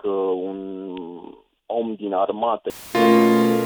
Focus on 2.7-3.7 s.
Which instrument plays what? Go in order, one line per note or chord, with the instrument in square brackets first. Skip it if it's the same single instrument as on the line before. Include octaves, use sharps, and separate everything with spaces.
[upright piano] B2 A#3 C#4 [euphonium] A3 [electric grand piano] F4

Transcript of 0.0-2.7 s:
uh, un om din armată